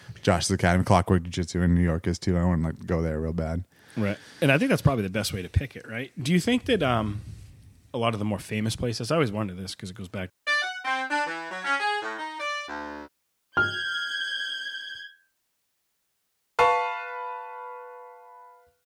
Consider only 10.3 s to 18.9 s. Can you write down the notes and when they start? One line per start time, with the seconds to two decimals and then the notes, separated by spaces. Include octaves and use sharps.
10.47 D5
10.62 F#5
10.85 C4
11.11 D4
11.27 E3
11.51 F#3
11.65 C#4
11.80 G#4
12.02 A2
12.18 D#4
12.40 D5
12.68 D2
13.57 F6 G6 G#6
16.59 B4 F5 A5 C#6